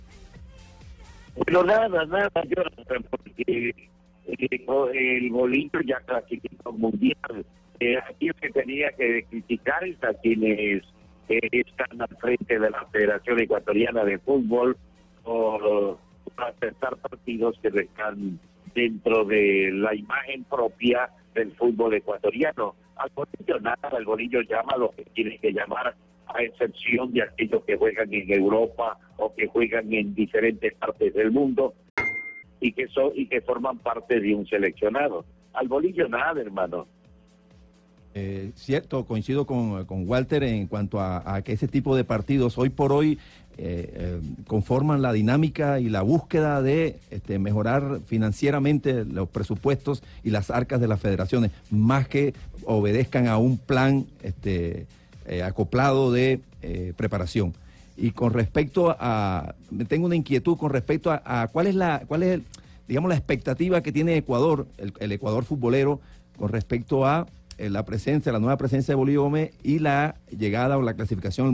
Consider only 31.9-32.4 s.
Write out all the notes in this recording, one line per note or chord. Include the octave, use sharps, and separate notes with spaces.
C7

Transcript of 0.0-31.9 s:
Pero nada, nada, Jonathan, porque eh, el bolillo ya clasificó mundial. Eh, aquí el que tenía que criticar es a quienes eh, están al frente de la Federación Ecuatoriana de Fútbol por aceptar partidos que están dentro de la imagen propia del fútbol ecuatoriano. Al bolillo nada, el bolillo llama lo que tiene que llamar a excepción de aquellos que juegan en Europa o que juegan en diferentes partes del mundo